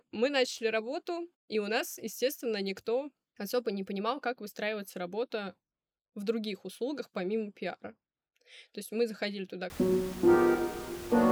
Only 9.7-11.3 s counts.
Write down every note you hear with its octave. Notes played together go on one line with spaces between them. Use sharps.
F#3
F3 G#3 B3 D#4 G4 A#4
D#3 F#3 A#3 B3 D4 F#4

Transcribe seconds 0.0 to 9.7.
мы начали работу, и у нас, естественно, никто особо не понимал, как выстраивается работа в других услугах помимо пиара. То есть мы заходили туда